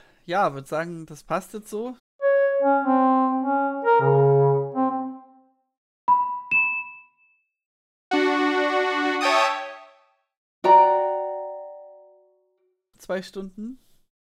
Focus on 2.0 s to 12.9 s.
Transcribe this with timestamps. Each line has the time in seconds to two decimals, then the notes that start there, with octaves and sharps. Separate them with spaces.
2.22 C#5
2.63 C#4
2.85 C4
3.40 C#4
3.85 A#4
4.01 C#3
4.75 C4
6.08 B5
6.51 E7
8.11 D4 F#4
9.21 C#5 E5 G5 A5 D#6
10.64 F#4 D5 G5 A#5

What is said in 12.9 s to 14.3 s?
Zwei Stunden.